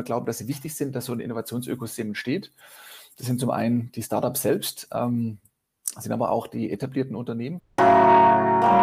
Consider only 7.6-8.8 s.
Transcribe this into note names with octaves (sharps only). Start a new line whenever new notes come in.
A2 C#3 F#3 F#4
F#3 G3 A#3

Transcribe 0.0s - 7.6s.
wir glauben, dass sie wichtig sind, dass so ein Innovationsökosystem entsteht. Das sind zum einen die Startups selbst, ähm, sind aber auch die etablierten Unternehmen,